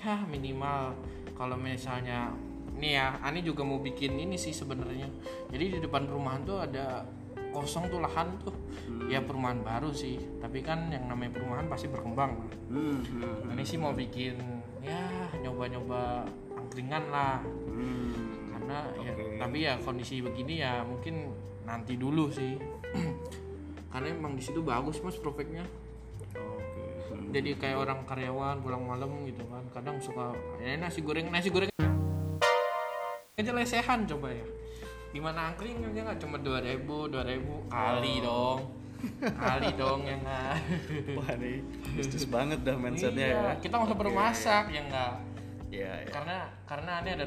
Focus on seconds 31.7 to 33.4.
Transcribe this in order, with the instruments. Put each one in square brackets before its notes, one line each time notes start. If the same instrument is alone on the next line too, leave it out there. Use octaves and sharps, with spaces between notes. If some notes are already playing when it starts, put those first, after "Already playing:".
[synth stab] F#2 D#3
B4 D5 D#5 F5 A#5 C6